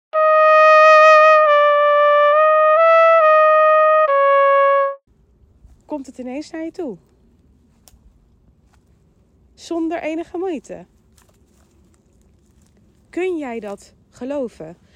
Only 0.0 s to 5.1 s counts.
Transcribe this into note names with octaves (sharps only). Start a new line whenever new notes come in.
D#5
D5
D#5
E5
D#5
C#5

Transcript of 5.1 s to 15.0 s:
komt het ineens naar je toe. Zonder enige moeite. Kun jij dat geloven?